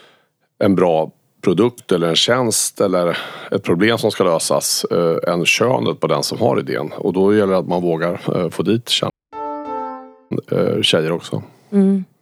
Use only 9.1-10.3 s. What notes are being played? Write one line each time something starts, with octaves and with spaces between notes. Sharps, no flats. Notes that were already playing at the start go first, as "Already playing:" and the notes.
D4 A4
C4 A4